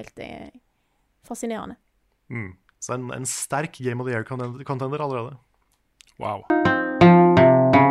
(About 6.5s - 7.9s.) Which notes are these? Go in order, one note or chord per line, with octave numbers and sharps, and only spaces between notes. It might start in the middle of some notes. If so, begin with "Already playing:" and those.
Already playing: D#4 F4
C4
F3
C3
C#3